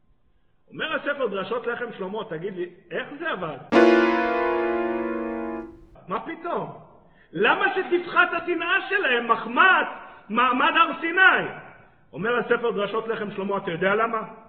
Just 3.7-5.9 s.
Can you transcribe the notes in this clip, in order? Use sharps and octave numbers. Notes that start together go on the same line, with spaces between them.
A#3 C#4 E4 F4 B4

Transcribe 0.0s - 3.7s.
אומר הספר דרשות לחם שלמה, תגיד לי, איך זה עבד?